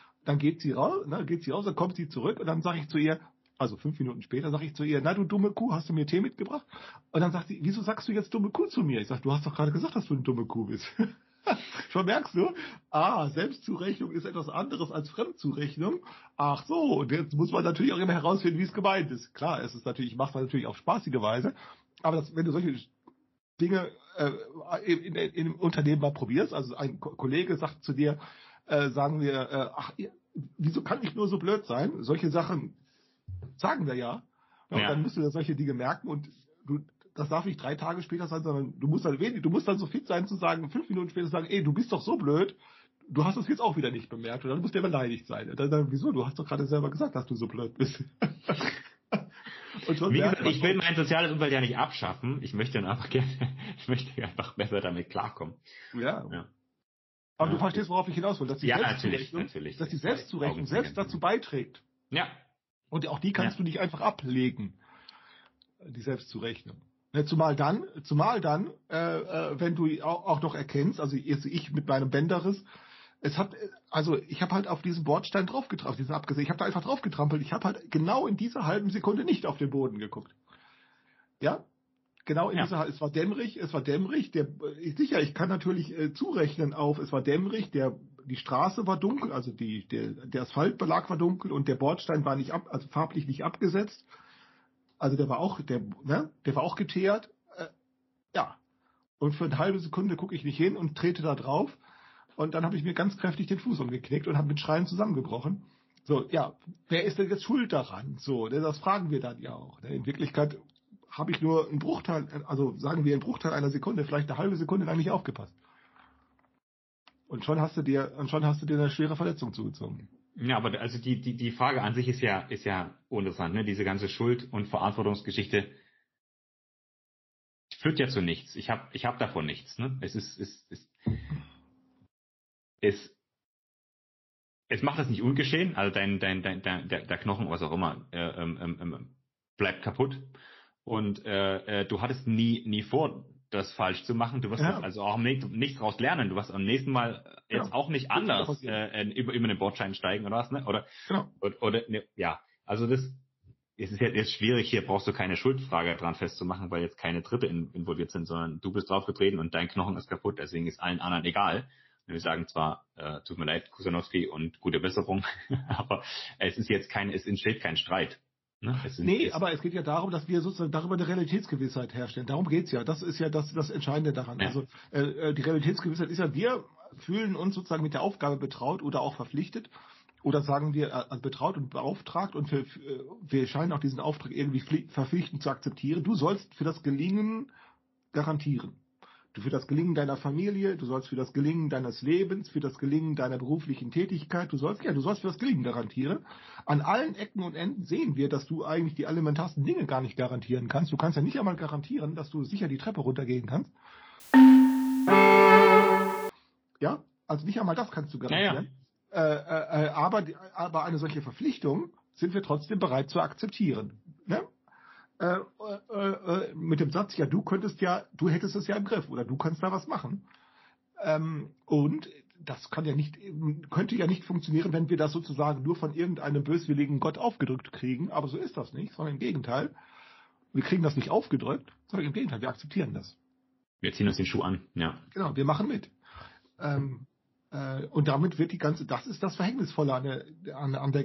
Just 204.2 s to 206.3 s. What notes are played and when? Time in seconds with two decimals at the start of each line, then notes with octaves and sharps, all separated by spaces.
204.34 C4
205.08 G3 A4